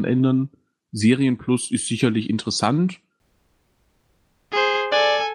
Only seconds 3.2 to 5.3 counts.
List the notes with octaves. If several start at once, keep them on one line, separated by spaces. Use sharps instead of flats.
G#4 C5
A4 D5 G#5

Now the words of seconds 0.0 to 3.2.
ändern. Serien Plus ist sicherlich interessant,